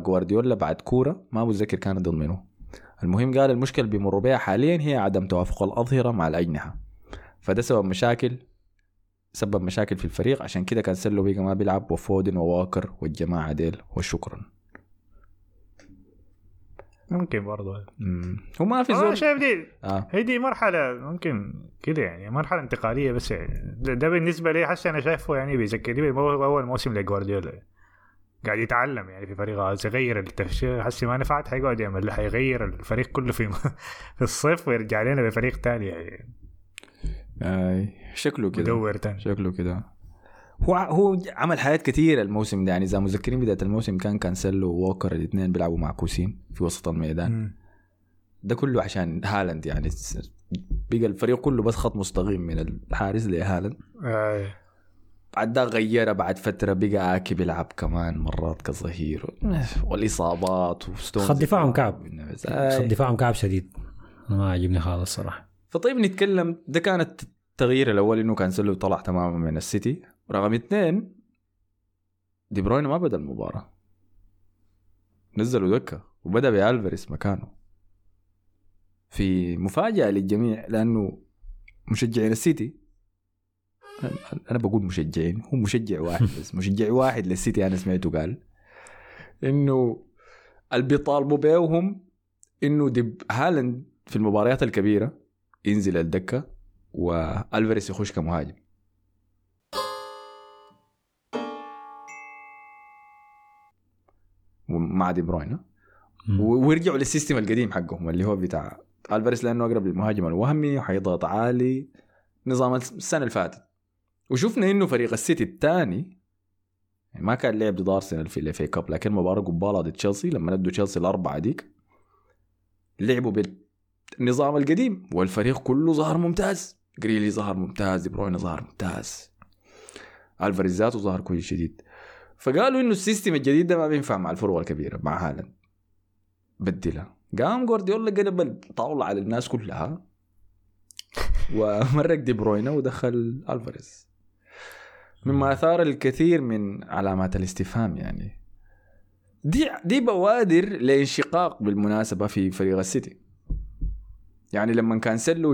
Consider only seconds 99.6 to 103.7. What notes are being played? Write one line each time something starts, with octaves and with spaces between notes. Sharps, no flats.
D4 G#4 C5
A#3 D4 A4 G#5 C#6 D6
C7 C#7 E7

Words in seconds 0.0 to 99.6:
جوارديولا بعد كورة ما بتذكر كانت ضد منه المهم قال المشكلة اللي بيمروا بها حاليا هي عدم توافق الأظهرة مع الأجنحة. فده سبب مشاكل سبب مشاكل في الفريق عشان كده كانسيلو بقى ما بيلعب وفودن وواكر والجماعة ديل وشكرا. ممكن برضه مم. هو ما في زول شايف دي آه. هي دي مرحلة ممكن كده يعني مرحلة انتقالية بس يعني. ده, بالنسبة لي حسي أنا شايفه يعني بيذكرني اول موسم لجوارديولا. قاعد يتعلم يعني في فريق عايز يغير التفشير حسي ما نفعت حيقعد يعمل حيغير الفريق كله في في الصيف ويرجع لنا بفريق تاني يعني. آه. شكله كده. مدور تاني. شكله كده. هو هو عمل حاجات كثيره الموسم ده. يعني إذا مذكرين بداية الموسم كان كانسيلو ووكر الاثنين بيلعبوا معكوسين في وسط الميدان. مم. ده كله عشان هالاند يعني بقى الفريق كله بس خط مستقيم من الحارس لهالاند آه. بعد ده غيره بعد فترة بقى آكي بيلعب كمان مرات كظهير. والإصابات وستونز خط دفاعهم كعب. خط دفاعهم كعب شديد. أنا ما عجبني خالص صراحة فطيب نتكلم ده كانت التغيير الأول إنه كانسلو طلع تماما من السيتي. رقم اثنين دي بروين ما بدأ المباراة. نزلوا دكه وبدأ بالفاريس مكانه. في مفاجأة للجميع لأنه مشجعين السيتي. أنا بقول مشجعين هو مشجع واحد بس مشجع واحد للسيتي أنا سمعته قال. إنه اللي بيطالبوا بيهم إنه دي هالاند في المباريات الكبيرة ينزل الدكه والفاريس يخش كمهاجم.